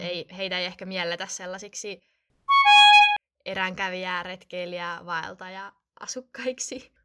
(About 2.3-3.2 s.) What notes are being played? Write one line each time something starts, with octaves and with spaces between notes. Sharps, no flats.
C#6
G#5